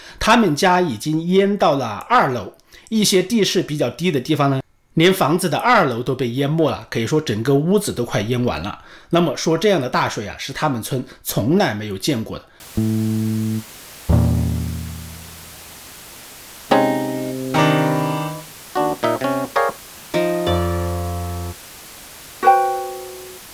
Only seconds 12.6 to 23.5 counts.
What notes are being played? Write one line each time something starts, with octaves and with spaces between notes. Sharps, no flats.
A2
E2 A#2
C3 G#3 C4 C#4 D#4
D#3 E3 D4 D#4
D#2 D4 F#4
A#2 D#4 E5
C3 C#4
G#4 A#4 C#5 D5 F5 G5
F3 D#4 D7
F2 D5
F#4 B4 C5 G5